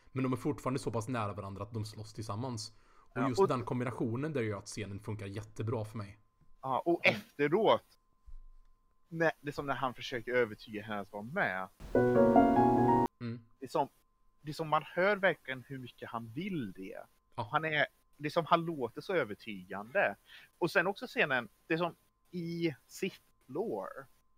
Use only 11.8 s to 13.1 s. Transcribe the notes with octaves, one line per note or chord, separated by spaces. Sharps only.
B2 B4
A#3 C#5
C#4 F5
B2 G#5
B2 G#5
A#5